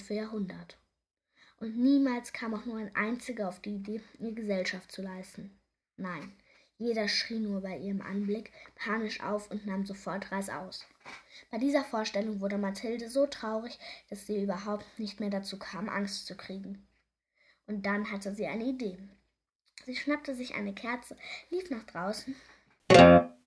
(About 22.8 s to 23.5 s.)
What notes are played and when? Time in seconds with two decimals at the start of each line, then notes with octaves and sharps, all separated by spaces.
22.90 F#3
22.94 F3
22.99 F2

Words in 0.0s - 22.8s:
für Jahrhundert. Und niemals kam auch nur ein einziger auf die Idee, ihr Gesellschaft zu leisten. Nein, jeder schrie nur bei ihrem Anblick panisch auf und nahm sofort reißaus. Bei dieser Vorstellung wurde Mathilde so traurig, dass sie überhaupt nicht mehr dazu kam, Angst zu kriegen. Und dann hatte sie eine Idee. Sie schnappte sich eine Kerze, lief nach draußen